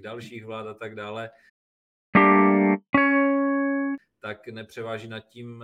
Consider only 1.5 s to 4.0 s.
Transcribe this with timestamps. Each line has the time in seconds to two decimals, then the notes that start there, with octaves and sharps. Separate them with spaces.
2.15 G3 A3 A#3 D4 G4
2.94 C#4 C#5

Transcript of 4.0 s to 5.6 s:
tak nepřeváží nad tím